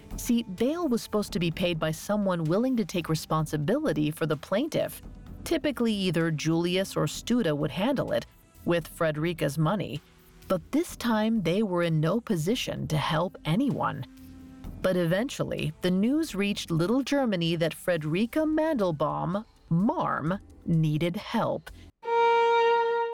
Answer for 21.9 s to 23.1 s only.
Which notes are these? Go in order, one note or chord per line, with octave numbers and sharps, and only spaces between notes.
A#4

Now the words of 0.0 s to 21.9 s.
See, bail was supposed to be paid by someone willing to take responsibility for the plaintiff. Typically, either Julius or Studa would handle it with Frederica's money, but this time they were in no position to help anyone. But eventually, the news reached Little Germany that Frederica Mandelbaum, Marm, needed help,